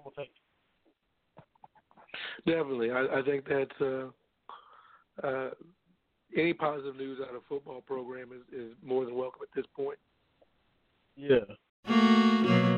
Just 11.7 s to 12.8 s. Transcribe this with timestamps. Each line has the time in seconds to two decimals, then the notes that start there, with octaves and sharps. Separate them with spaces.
11.87 A3 A#3 F#4
12.45 B2 F#3 A#3